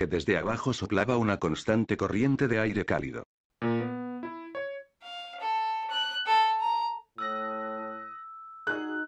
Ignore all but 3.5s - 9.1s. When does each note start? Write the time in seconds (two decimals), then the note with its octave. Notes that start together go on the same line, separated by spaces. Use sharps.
3.62 A#2
3.80 B3
4.23 E4
4.55 C#5
5.02 F5
5.40 A4
5.90 F#6
6.26 A4
6.60 A#5
7.18 A2 D#6 E6 F#6 A#6
8.67 D#4 F#4 G#4 F#6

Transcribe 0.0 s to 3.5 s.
que desde abajo soplaba una constante corriente de aire cálido.